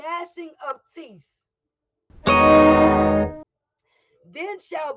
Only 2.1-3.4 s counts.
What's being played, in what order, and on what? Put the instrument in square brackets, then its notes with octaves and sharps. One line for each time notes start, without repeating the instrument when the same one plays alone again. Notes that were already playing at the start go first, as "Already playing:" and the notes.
[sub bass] E2 [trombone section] B2 D#3 B3 [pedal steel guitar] G#3 C#5 D#5 [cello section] D#4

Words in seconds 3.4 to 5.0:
Then shall